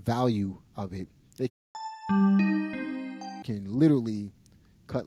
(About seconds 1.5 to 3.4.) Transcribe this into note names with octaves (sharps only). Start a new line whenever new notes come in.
A5
G3
D#4
C4
G5